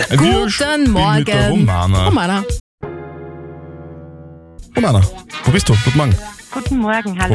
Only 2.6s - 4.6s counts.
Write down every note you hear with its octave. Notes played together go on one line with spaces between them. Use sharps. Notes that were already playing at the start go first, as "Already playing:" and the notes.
E2 D3 C4 F4 G#4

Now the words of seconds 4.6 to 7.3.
Romana, wo bist du? Guten Morgen. Guten Morgen, hallo.